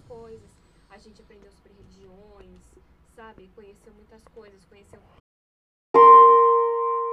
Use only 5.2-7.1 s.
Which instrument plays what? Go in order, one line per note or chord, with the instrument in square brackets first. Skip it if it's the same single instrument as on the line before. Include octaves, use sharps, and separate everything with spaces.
[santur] A#4 C6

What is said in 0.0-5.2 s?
coisas. A gente aprendeu sobre religiões, sabe? Conheceu muitas coisas, conheceu,